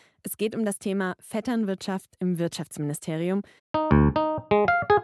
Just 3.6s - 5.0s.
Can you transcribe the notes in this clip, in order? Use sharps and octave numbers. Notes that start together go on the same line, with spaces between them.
D#4
D2
D#4
G#3
F5
G#4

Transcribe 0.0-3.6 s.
Es geht um das Thema Vetternwirtschaft im Wirtschaftsministerium,